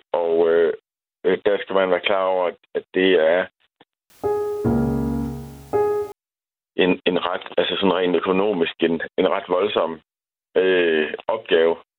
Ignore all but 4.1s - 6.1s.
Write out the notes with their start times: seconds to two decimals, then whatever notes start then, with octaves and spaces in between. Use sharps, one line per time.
4.23 G#4
4.64 C#2 C#3 A#3
5.73 G#4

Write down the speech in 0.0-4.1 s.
Og øh, øh der skal man være klar over, at det er